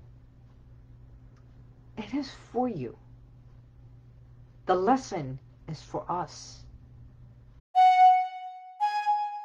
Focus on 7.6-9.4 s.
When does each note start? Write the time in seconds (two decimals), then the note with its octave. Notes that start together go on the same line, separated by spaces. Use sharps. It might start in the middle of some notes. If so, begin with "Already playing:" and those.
7.75 F#5
8.81 G#5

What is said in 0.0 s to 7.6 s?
It is for you. The lesson is for us.